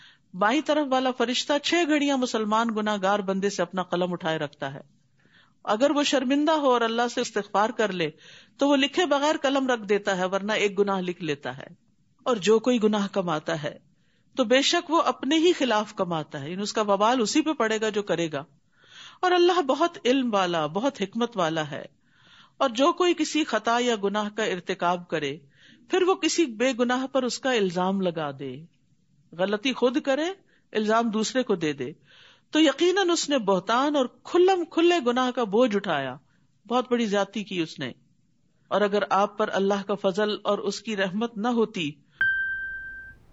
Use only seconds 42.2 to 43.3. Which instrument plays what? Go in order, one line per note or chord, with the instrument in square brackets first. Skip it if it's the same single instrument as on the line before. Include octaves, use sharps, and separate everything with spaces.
[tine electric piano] G6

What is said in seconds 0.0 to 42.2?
بائیں طرف والا فرشتہ چھ گھڑیاں مسلمان گنا گار بندے سے اپنا قلم اٹھائے رکھتا ہے۔ اگر وہ شرمندہ ہو اور اللہ سے استغفار کر لے، تو وہ لکھے بغیر قلم رکھ دیتا ہے، ورنہ ایک گناہ لکھ لیتا ہے۔ اور جو کوئی گناہ کماتا ہے، تو بے شک وہ اپنے ہی خلاف کماتا ہے۔ یعنی اس کا بوال اسی پہ پڑے گا جو کرے گا۔ اور اللہ بہت علم والا، بہت حکمت والا ہے۔ اور جو کوئی کسی خطا یا گناہ کا ارتکاب کرے، پھر وہ کسی بے گناہ پر اس کا الزام لگا دے۔ غلطی خود کرے، الزام دوسرے کو دے دے۔ تو یقیناً اس نے بہتان اور کھلم کھلے گناہ کا بوجھ اٹھایا۔ بہت بڑی زیادتی کی اس نے۔ اور اگر آپ پر اللہ کا فضل اور اس کی رحمت نہ ہوتی،